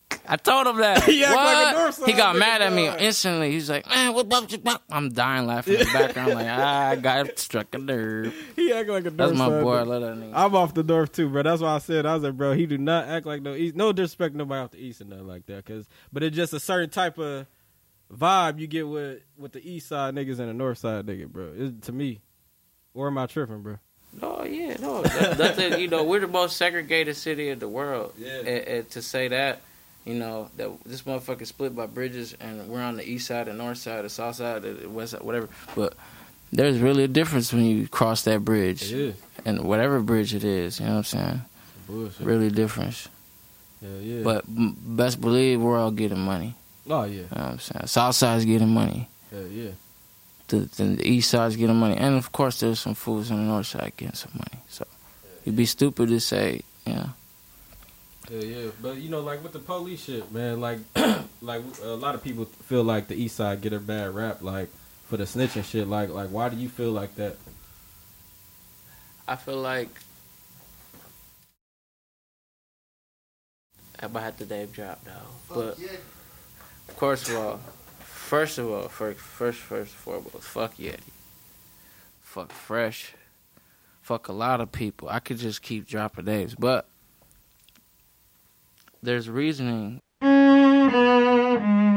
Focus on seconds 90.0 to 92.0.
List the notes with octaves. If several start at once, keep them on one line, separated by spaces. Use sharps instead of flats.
C#4
B3
G#3